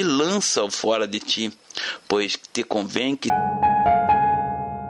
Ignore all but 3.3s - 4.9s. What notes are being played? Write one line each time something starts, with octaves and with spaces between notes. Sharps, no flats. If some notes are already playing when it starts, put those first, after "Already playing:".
Already playing: F#5 G#5
G#5
F5
G#5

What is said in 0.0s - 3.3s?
lança-o fora de ti, pois te convém que